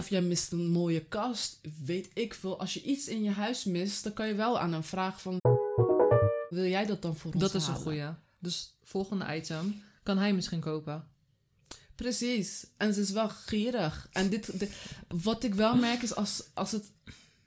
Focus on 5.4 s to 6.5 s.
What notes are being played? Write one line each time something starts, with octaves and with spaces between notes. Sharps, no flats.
B2 G#4 B4
A#2 F#4 A#4
D#4 F#4
G#4 B4
A#2 A#4 D5
G#2